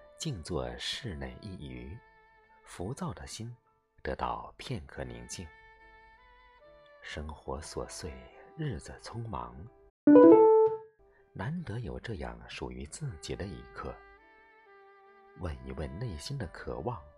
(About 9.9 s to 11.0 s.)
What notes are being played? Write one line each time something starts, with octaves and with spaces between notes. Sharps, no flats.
D4
B4
E4
A4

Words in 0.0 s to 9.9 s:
静坐室内一隅。浮躁的心得到片刻宁静。生活琐碎，日子匆忙，